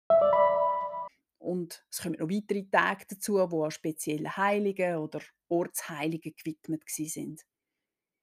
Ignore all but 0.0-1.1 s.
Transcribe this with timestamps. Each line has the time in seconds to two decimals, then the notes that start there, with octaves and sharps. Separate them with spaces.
0.10 E5
0.21 D5
0.33 B5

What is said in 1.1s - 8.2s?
Und es kommen noch weitere Tage dazu, wo an spezielle Heiligen oder Ortsheiligen gewidmet sind.